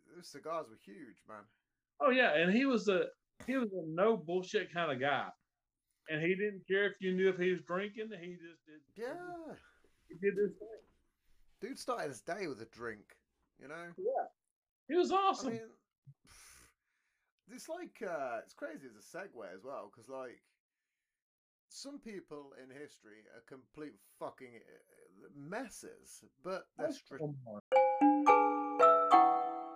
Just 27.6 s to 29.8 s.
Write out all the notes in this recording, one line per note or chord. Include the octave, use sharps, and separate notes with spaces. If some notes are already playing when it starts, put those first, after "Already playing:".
C5 G#5
D4
G#4 B4 G#5 A5 D6
B4 E5 E6
E4 F#5 G5 C#6 D#6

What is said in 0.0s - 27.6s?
Those cigars were huge, man. Oh yeah, and he was a he was a no bullshit kind of guy, and he didn't care if you knew if he was drinking. He just did. Yeah, he did this thing. dude started his day with a drink. You know. Yeah, he was awesome. I mean, it's like uh, it's crazy as a segue as well because like some people in history are complete fucking uh, messes, but their Most of them are.